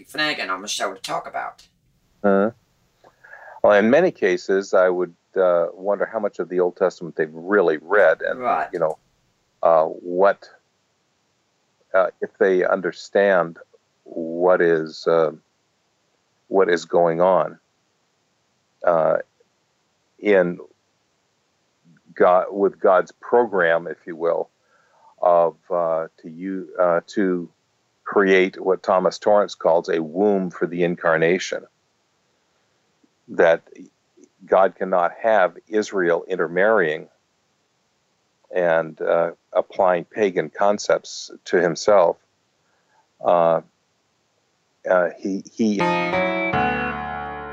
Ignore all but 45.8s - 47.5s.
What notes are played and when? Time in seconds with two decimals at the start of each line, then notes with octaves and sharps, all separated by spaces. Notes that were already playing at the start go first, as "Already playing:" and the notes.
Already playing: F3 D#4
46.13 F#3 E4
46.53 D2 B3